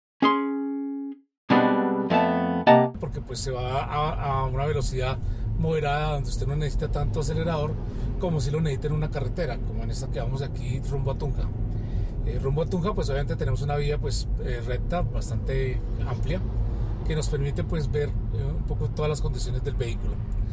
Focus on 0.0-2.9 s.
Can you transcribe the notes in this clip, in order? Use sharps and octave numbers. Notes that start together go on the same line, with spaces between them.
C#4 G#4 C6
B2 G3 G#3 B3 C4 D4
F2 A3 B3 A5
C3 A#3 D#5 F#5 A5 A#5